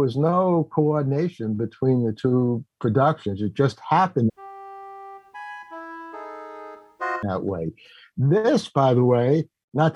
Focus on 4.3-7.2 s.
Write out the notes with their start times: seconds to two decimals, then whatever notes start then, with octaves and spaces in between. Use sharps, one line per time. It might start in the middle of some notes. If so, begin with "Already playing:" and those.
4.37 G4
5.34 G#5 B5
5.71 E4
6.13 D#4 G#4 A4
7.00 F4 F#4 C5 D#5